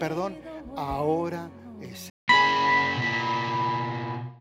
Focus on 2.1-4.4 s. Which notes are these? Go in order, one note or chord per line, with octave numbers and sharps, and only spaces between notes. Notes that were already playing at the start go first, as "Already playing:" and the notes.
A#3 C#4 G#4 B5
B2 A#3